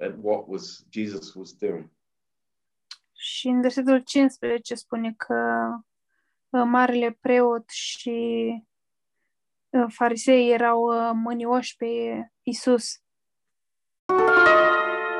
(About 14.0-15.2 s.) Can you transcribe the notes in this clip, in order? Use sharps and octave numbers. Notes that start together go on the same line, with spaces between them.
F#4
A4
F5
F4
D#5